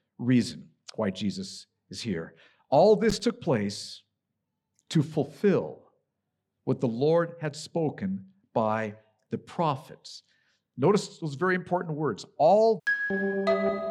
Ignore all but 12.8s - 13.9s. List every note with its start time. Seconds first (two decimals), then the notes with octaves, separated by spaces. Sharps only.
12.87 G#6
13.10 G3
13.47 E5 D#6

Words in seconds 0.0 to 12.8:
reason why Jesus is here. All this took place to fulfill what the Lord had spoken by the prophets. Notice those very important words. All